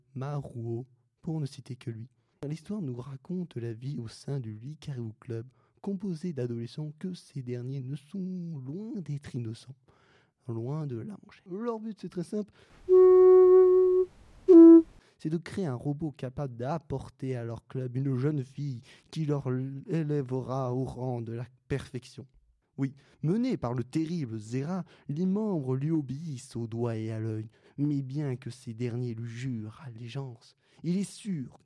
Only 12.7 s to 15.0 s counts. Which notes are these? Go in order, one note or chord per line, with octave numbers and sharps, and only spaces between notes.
F#4
F#4
E4